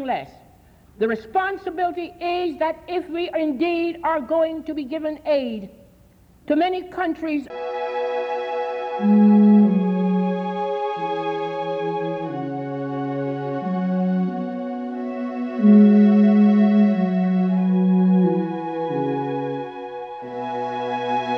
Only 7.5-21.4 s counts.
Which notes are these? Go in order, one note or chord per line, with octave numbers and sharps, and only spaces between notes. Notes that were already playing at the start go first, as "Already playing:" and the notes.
Already playing: B3 F#4 E5 G#5
G#3
F#3 G#4 C#5 G#5
E3
C#3 C#4 F#4 C#5 F#5
F#3
B3
F#4 C#5 E5
G#3
F#3
F#4 B4 G#5
E3
C#3
B2 F#4 B4 E5 G#5